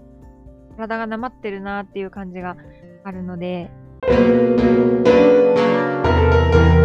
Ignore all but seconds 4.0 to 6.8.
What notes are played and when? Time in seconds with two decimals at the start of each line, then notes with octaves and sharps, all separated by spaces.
4.03 C5
4.08 C#2 B2 F#3 A#3 B4
4.57 C#2 B2 F#3 A#3
5.05 C#3 F#3 A#3 D4 B4
5.56 C#3 F#3 A#3 D4
6.04 E2 C3 E3 A#4
6.17 A4
6.32 A#4
6.52 E2 C3 E3 A#4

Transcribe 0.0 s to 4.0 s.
体がなまってるなっていう感じがあるので、